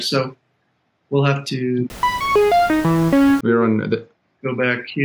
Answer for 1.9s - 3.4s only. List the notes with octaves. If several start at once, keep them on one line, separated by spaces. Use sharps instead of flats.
B5
C#6
G#4
F5
D#4
E3
C#4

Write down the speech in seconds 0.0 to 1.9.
So we'll have to.